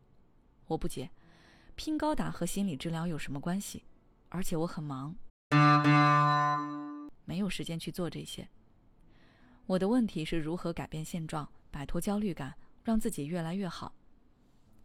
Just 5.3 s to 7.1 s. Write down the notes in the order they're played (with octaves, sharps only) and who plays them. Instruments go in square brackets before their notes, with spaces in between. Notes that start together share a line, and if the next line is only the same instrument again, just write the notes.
[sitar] D3
D3